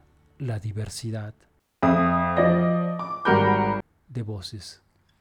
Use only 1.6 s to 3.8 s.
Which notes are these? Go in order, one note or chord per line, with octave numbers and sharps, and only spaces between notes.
F2 E5 D#6
F3 D5 D#5 A#6
D6
G#1 G3 F#4 A#4 B5 G6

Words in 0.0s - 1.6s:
la diversidad